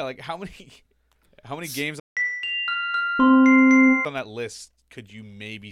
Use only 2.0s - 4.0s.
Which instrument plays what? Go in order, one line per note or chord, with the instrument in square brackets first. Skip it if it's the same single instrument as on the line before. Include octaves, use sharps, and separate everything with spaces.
[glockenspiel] B6
F7
F6
F6
[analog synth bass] C4 [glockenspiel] C6
[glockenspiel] C7
C7